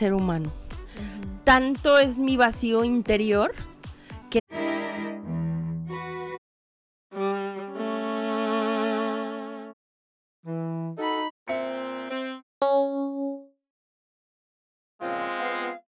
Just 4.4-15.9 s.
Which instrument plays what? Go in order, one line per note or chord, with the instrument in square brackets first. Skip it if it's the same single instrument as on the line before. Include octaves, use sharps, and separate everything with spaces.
[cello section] G#3 D4 E4 G4 A#4 D#5
E2
F#4 B4
[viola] G3
A3 C#4
[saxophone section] E3
[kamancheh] D#4 B5 [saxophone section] F#4 A4
[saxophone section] A#2 C4 [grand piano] E5 C#7
[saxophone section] C4
[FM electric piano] C#4
[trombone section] A#2 C#3 F3 [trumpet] G#3 [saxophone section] C4 F4
[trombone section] B3 [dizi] F5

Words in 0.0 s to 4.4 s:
ser humano. Tanto es mi vacío interior que